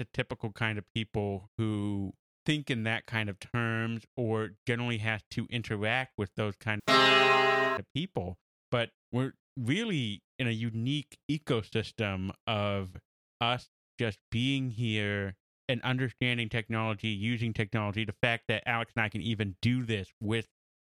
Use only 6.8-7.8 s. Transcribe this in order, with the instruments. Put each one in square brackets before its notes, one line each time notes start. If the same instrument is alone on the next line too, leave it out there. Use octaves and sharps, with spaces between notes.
[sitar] C3 G#3